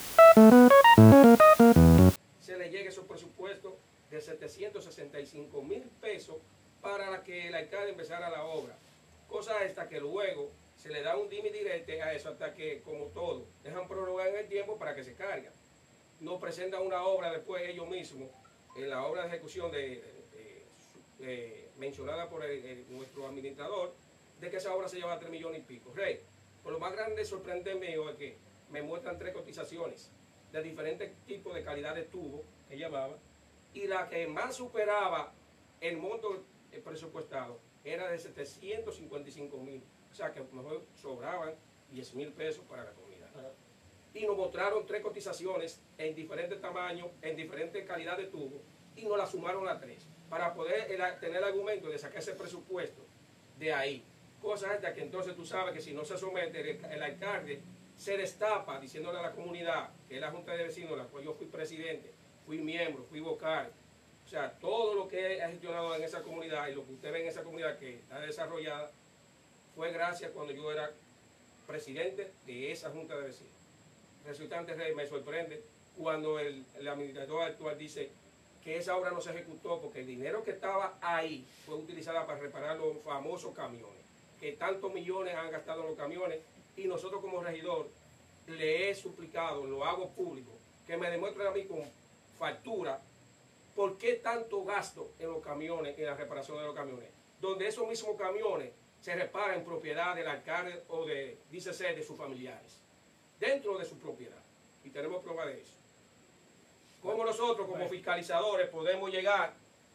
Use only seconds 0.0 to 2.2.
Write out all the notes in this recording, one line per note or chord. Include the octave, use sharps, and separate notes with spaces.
E5
A3
B3
C#5
A#5
A2
C#4
A#3
D#5
A#3
E2
F#2